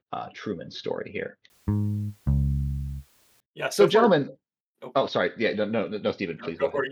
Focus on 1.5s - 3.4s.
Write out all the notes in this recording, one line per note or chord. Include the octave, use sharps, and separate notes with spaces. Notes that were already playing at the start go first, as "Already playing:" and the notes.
G#2
C#2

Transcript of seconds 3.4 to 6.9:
Yeah. So, So, gentlemen, Oh, sorry. Yeah, no, no, no, Stephen, please go go for ahead.